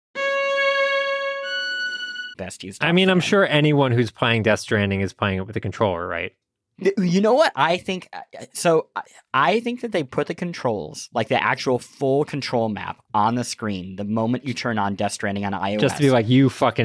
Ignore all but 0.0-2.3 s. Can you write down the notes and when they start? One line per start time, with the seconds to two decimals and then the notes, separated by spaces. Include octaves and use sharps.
0.16 C#5
1.44 F#6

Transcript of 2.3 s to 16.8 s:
Besties. I mean, I'm sure anyone who's playing Death Stranding is playing it with a controller, right? You know what I think? uh, So I- think that they put the controls, like the actual full control map, on the screen the moment you turn on Death Stranding on iOS. Just to be like, you fucking